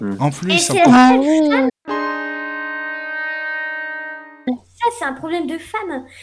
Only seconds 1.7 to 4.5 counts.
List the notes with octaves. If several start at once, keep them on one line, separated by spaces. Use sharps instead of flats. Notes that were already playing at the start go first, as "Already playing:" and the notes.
D4 D#4 G#4 C6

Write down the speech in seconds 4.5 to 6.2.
Ça, c'est un problème de femme.